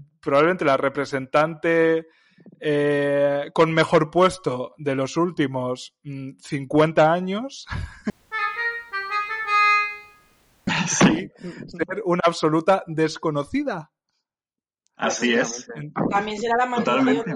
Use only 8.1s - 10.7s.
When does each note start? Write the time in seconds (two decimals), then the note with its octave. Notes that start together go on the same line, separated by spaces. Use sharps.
8.32 A4
8.38 G#4
8.57 A#4
8.93 G4
9.11 G#4
9.29 A4
9.47 G#4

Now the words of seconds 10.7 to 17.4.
y ser una absoluta desconocida. Así es. También será la Totalmente.